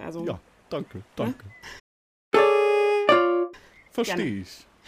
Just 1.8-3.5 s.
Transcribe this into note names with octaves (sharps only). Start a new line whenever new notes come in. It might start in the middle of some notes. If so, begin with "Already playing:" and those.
G#4 A4 C#5 D5
F4 C#5 D5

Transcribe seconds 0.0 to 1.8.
Also, Ja, danke, danke.